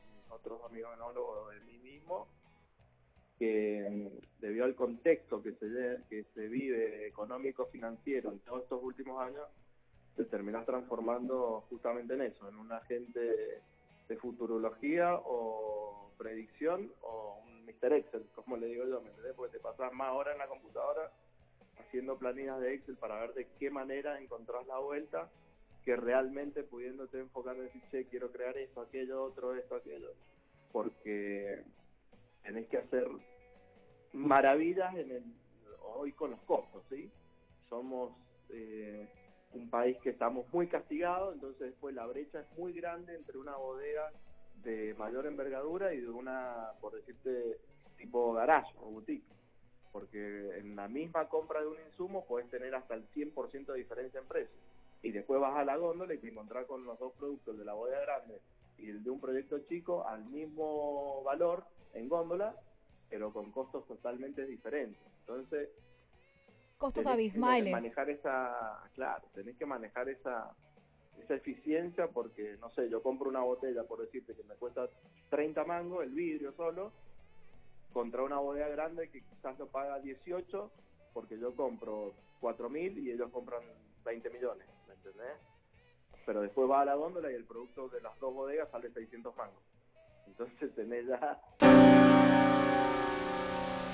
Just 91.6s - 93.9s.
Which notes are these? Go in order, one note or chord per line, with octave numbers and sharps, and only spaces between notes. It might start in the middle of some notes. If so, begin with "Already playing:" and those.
C3 F#3 C4 D4